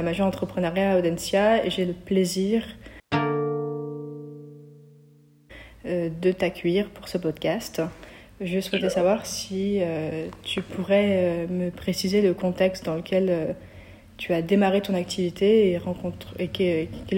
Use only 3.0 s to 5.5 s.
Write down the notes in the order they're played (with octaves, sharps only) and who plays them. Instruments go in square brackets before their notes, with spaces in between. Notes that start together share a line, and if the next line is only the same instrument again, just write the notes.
[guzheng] D3 A#3 A#4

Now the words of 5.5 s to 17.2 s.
euh, de t'accueillir pour ce podcast. Je souhaitais savoir si tu pourrais me préciser le contexte dans lequel tu as démarré ton activité et, rencontre, et quel